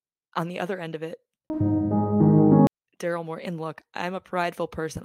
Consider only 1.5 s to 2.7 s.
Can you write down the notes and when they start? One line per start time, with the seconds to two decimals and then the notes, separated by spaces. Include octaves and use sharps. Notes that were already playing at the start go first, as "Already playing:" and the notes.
Already playing: D#4
1.60 G#2
1.91 G#3
2.20 D#3
2.51 C#4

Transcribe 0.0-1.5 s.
on the other end of it,